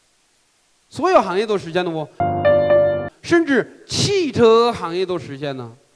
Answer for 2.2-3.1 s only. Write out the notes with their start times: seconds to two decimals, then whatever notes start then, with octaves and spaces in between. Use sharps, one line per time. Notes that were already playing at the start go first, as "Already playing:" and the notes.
Already playing: G1 F2 D3 F3 F5
2.45 D5
2.70 D5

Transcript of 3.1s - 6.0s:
甚至汽车行业都实现了。